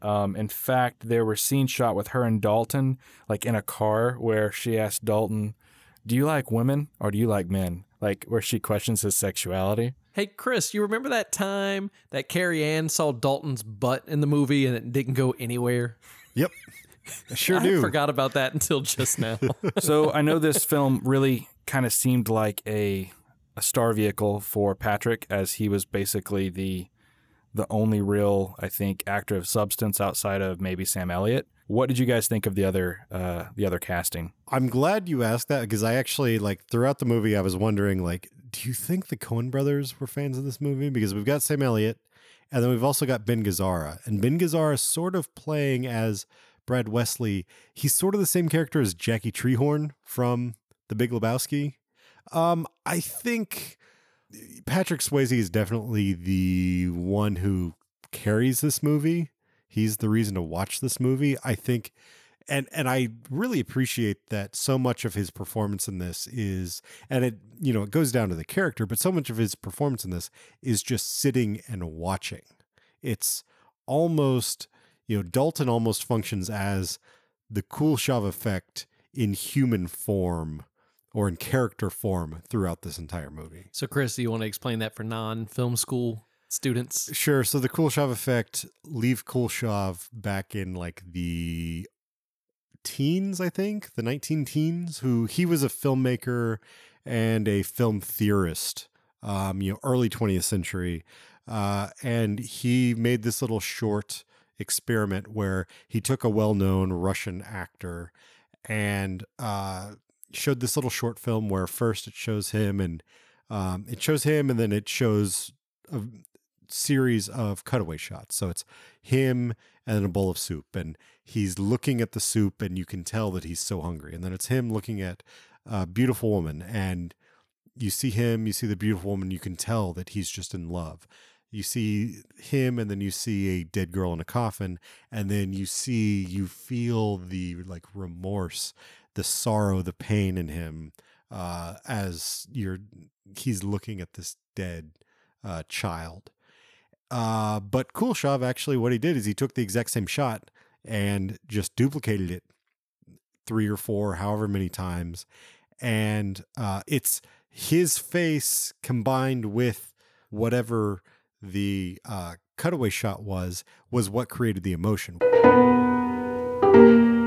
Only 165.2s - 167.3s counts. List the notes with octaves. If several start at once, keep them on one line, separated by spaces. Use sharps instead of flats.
B4
A#4
B3 B4
G4
A#3 A#4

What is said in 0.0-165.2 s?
Um, in fact, there were scenes shot with her and Dalton, like in a car, where she asked Dalton, "Do you like women or do you like men?" Like where she questions his sexuality. Hey, Chris, you remember that time that Carrie Ann saw Dalton's butt in the movie and it didn't go anywhere? Yep, I sure I do. forgot about that until just now. so I know this film really kind of seemed like a a star vehicle for Patrick, as he was basically the the only real, I think, actor of substance outside of maybe Sam Elliott. What did you guys think of the other uh, the other casting? I'm glad you asked that because I actually like throughout the movie I was wondering like, do you think the Coen brothers were fans of this movie? Because we've got Sam Elliott, and then we've also got Ben Gazzara, and Ben Gazzara sort of playing as Brad Wesley. He's sort of the same character as Jackie Treehorn from The Big Lebowski. Um, I think Patrick Swayze is definitely the one who carries this movie. He's the reason to watch this movie. I think and and I really appreciate that so much of his performance in this is and it you know it goes down to the character but so much of his performance in this is just sitting and watching it's almost you know Dalton almost functions as the Kuleshov effect in human form or in character form throughout this entire movie so, Chris, do you want to explain that for non film school students? Sure. So the Kuleshov effect, Lev Kuleshov back in like the teens, I think, the 19 teens, who he was a filmmaker and a film theorist, um, you know, early 20th century. Uh, and he made this little short experiment where he took a well known Russian actor and uh, showed this little short film where first it shows him and um, it shows him and then it shows a series of cutaway shots. So it's him and a bowl of soup, and he's looking at the soup, and you can tell that he's so hungry. And then it's him looking at a beautiful woman, and you see him, you see the beautiful woman, you can tell that he's just in love. You see him, and then you see a dead girl in a coffin, and then you see, you feel the like remorse, the sorrow, the pain in him uh, as you're he's looking at this dead uh, child. Uh, but Kuleshov actually, what he did is he took the exact same shot and just duplicated it three or four, however many times, and uh, it's his face combined with whatever the uh, cutaway shot was was what created the emotion.